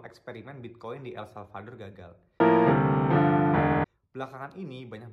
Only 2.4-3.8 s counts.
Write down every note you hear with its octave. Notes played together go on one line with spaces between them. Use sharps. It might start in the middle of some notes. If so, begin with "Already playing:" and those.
Already playing: A2 F3 A#3 E4 A#4
D2 C3 G3
G2 D3 F3
E1 D2 D3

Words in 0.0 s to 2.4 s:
eksperimen Bitcoin di El Salvador gagal.